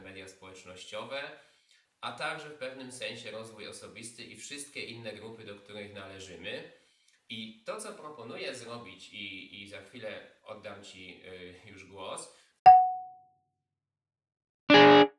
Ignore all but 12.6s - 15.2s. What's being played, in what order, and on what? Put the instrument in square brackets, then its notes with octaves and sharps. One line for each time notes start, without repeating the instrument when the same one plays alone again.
[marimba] F#5
[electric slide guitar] D4 G#4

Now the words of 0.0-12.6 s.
media społecznościowe, a także w pewnym sensie rozwój osobisty i wszystkie inne grupy, do których należymy. I to, co proponuję zrobić, i, i za chwilę oddam Ci y, już głos, to